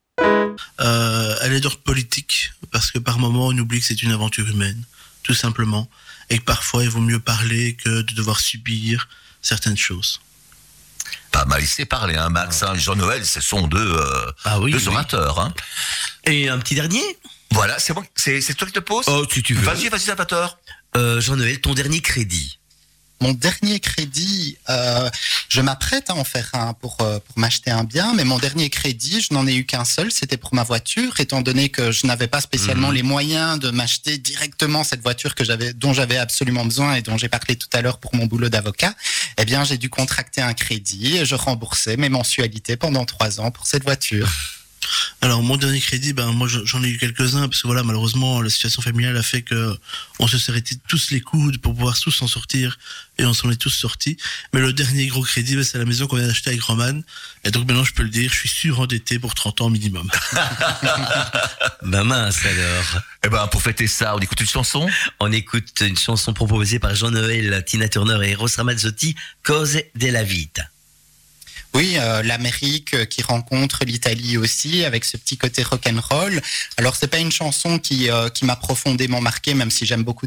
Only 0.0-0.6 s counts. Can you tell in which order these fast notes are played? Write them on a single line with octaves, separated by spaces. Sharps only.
B4 E4 G#3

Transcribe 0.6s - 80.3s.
Euh, elle est d'ordre politique, parce que par moment on oublie que c'est une aventure humaine, tout simplement. Et que parfois il vaut mieux parler que de devoir subir certaines choses. Pas mal, il sait parler, hein, Max. hein. Jean-Noël, ce sont deux, euh, Ah oui. deux oui. orateurs. Hein. Et un petit dernier Voilà, c'est moi, c'est c'est toi qui te pose Oh, si tu veux. Vas-y, vas-y, Salvatore. Euh, Jean-Noël, ton dernier crédit. Mon dernier crédit, euh, je m'apprête à en faire un pour, euh, pour m'acheter un bien, mais mon dernier crédit, je n'en ai eu qu'un seul, c'était pour ma voiture, étant donné que je n'avais pas spécialement Mhm. les moyens de m'acheter directement cette voiture que j'avais, dont j'avais absolument besoin et dont j'ai parlé tout à l'heure pour mon boulot d'avocat. Eh bien, j'ai dû contracter un crédit et je remboursais mes mensualités pendant trois ans pour cette voiture. Alors mon dernier crédit, ben moi je- j'en ai eu quelques-uns parce que voilà malheureusement la situation familiale a fait que on se serrait tous les coudes pour pouvoir tous s'en sortir et on s'en est tous sortis. Mais le dernier gros crédit, ben, c'est la maison qu'on vient d'acheter avec Roman et donc maintenant je peux le dire, je suis surendetté pour 30 ans minimum. Ben mince alors. Eh ben, pour fêter ça, on écoute une chanson On écoute une chanson proposée par Jean-Noël, Tina Turner et Eros Ramazzotti, Cose della vita. Oui, euh, l'Amérique euh, qui rencontre l'Italie aussi, avec ce petit côté rock'n'roll. Alors, c'est pas une chanson qui, euh, qui m'a profondément marqué, même si j'aime beaucoup